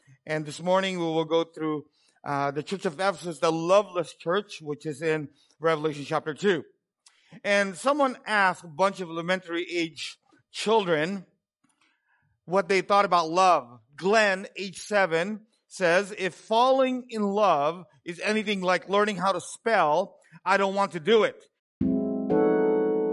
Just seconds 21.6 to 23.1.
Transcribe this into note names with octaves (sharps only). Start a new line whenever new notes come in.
F#3 G#3 C4 E4
F3 D#4 A4 B4 C#5 F#5